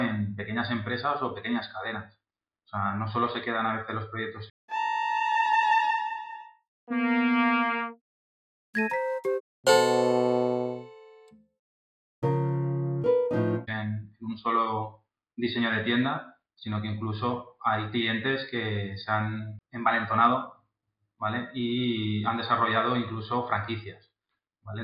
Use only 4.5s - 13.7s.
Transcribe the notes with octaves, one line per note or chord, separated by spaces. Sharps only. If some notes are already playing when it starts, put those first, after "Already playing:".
A5 A#5
A#3 B3
A3 G#6 A#6 D#7
C5 A#5 B6
G4 C5
B2 A4 C5 F#5 C6
C#3 F3 A#4
A#4 B4
A2 F3 C#4 D#4